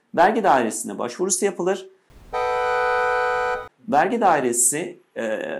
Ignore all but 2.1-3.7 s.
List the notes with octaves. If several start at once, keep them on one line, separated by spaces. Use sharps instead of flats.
A4 B4 D#5 F#5 G5